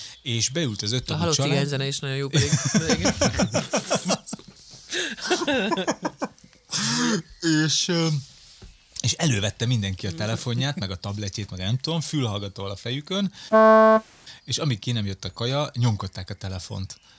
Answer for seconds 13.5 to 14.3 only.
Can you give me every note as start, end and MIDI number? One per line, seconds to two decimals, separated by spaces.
13.53 13.96 57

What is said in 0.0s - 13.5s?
és beült az öt A halott család. cigányzene is nagyon jó pedig. és, ö, és elővette mindenki a telefonját, meg a tabletjét, meg nem tudom, fülhallgatóval a fejükön,